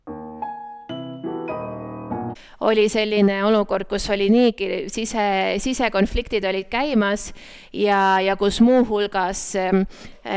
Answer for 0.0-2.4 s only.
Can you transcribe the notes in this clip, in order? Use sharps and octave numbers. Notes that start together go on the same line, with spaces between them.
D#2
G#5
C3 E3 E4 F#7
E3 B3 F#4 G4 A4
D#1 D#3 D#4 D#5 B5 D#7
B1 G2 A#2 A#3 F#5 G#5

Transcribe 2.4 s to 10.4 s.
oli selline olukord, kus oli niigi sise, sisekonfliktid olid käimas ja, ja kus muuhulgas